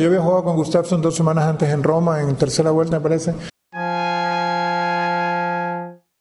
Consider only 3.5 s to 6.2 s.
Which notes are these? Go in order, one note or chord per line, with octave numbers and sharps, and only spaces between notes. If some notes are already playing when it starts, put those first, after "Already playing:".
F3 G#5